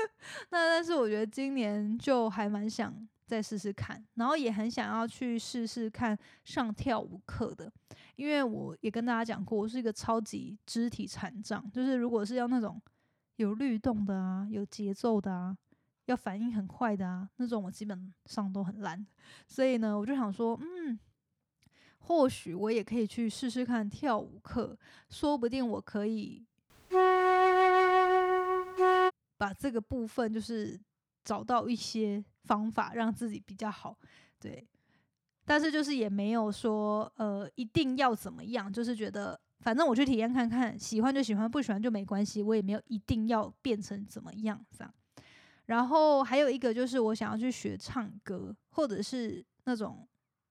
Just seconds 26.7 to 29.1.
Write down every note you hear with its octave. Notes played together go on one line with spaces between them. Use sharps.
F#4
F#4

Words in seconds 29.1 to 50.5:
把这个部分就是找到一些方法，让自己比较好，对。但是就是也没有说，呃，一定要怎么样，就是觉得反正我去体验看看，喜欢就喜欢，不喜欢就没关系，我也没有一定要变成怎么样这样。然后还有一个就是我想要去学唱歌，或者是那种